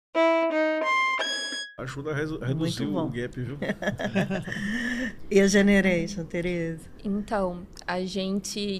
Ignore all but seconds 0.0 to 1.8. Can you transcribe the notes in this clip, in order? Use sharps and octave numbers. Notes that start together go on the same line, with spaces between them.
E4
D#4
C6
G#6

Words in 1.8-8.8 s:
ajuda a reduzir o gap, viu? e a Generation, Tereza? Então, a gente,